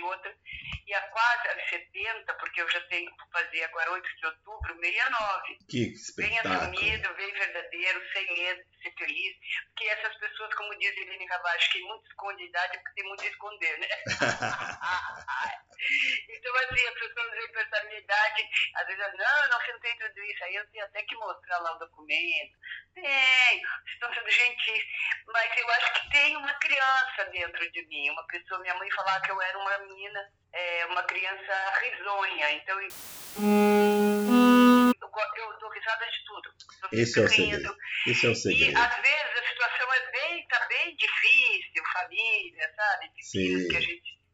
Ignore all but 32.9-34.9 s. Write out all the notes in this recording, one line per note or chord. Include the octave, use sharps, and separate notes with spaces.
G#3
B3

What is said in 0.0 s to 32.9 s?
outra, e a quase aos 70, porque eu já tenho que fazer agora 8 de outubro, 69. Que espetáculo. Bem assumido, bem verdadeiro, sem medo ser feliz, porque essas pessoas, como diz Helene Ravache, que muito esconde idade é porque tem muito a esconder, né? então, assim, as pessoas veem pra essa minha idade, às vezes, não, não, você não tem tudo isso, aí eu tenho até que mostrar lá o documento, tenho, estão sendo gentis, mas eu acho que tem uma criança dentro de mim. Uma pessoa, minha mãe falava que eu era uma menina, é, uma criança risonha, então eu,